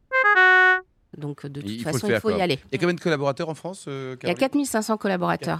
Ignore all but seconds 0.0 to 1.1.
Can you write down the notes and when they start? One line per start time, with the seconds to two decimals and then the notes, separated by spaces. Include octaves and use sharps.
0.13 C5
0.24 G#4
0.35 F#4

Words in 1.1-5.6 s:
Donc de toute façon, il faut y aller. Il y a combien de collaborateurs en France Il y a 4500 collaborateurs.